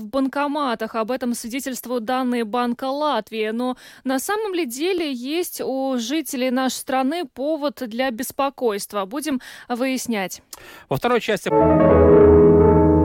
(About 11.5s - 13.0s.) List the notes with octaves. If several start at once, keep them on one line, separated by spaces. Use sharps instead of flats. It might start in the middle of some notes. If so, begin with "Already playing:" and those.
Already playing: D#3 A4 C#5
E2 E5
G#3 D#5
C#5
E2 G#4 B4
D#3
A4
E2
G#3
E2
A4
D#3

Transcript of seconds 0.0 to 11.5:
в банкоматах. Об этом свидетельствуют данные Банка Латвии. Но на самом ли деле есть у жителей нашей страны повод для беспокойства? Будем выяснять. Во второй части